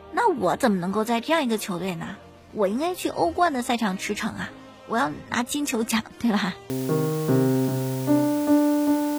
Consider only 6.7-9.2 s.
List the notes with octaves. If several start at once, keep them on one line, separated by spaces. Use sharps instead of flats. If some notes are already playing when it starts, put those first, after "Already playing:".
Already playing: C3
D#3
C3
C3
D4
D4
D4